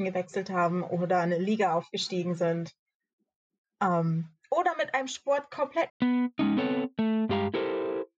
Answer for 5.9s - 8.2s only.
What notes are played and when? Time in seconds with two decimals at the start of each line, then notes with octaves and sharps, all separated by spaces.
6.02 B3
6.39 G#3 C#4 D#4
6.57 B3 C4 A4 B4 C#5
6.99 A3
7.29 G2 G#3 G4 F5 A#5
7.54 E4 G4 A4 A#4 C5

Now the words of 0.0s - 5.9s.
gewechselt haben oder eine Liga aufgestiegen sind. Ähm, oder mit einem Sport komplett